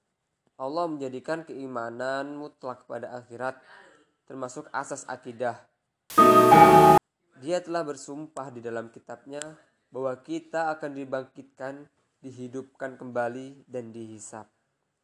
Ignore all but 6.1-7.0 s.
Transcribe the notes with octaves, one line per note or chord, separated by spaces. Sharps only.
B2 A3 D#4 D#6
D#2 D#3 F#3 A3 G#5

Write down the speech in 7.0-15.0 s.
Dia telah bersumpah di dalam kitabnya bahwa kita akan dibangkitkan, dihidupkan kembali dan dihisap.